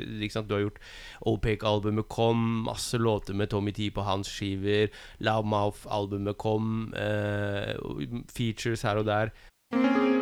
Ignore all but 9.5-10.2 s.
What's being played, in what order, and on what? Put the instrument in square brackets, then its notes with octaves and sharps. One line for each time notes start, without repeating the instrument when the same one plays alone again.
[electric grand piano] A#3 [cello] C4
[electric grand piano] C#4
G#4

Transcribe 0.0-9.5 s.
Du har gjort Opec-albumet kom, masse låter med Tommy T på hans skiver. Loudmouth-albumet kom, eh, features her og der.